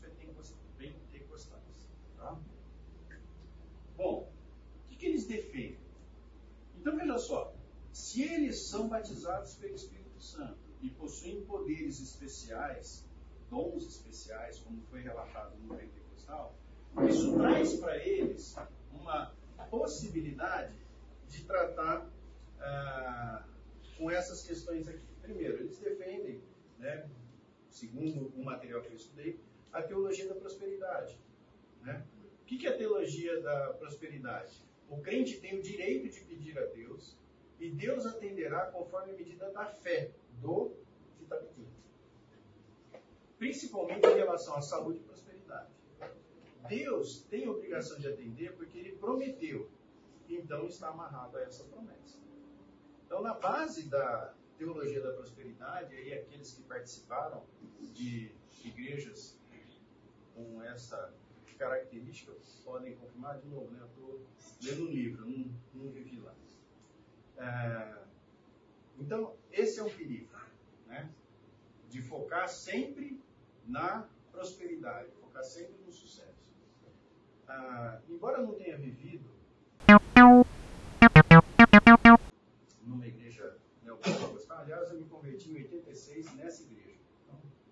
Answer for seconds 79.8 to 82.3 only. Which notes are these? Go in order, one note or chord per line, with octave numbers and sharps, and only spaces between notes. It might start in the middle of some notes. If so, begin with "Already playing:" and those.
G#3
B3
A#3
D#3
E3
A#3
G#3
A#3
A#3